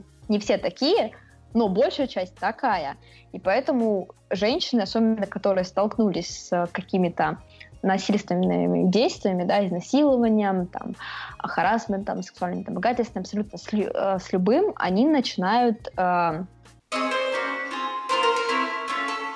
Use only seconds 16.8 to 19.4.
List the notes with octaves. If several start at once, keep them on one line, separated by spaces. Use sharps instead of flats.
C4 F4 G#4 C#5 D#5
C5 D5
A#3 C#4 F#4
C4 F4 G#4
B3 D4 F4 A#4 C5
A#4 C5
A#4
A3 C4 E4
A3 C#4 F4
A4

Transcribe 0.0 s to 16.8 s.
не все такие, но большая часть такая. И поэтому женщины, особенно которые столкнулись с какими-то насильственными действиями, да, изнасилованием, там, харасментом, сексуальным домогательством, абсолютно с, э, с любым, они начинают, э,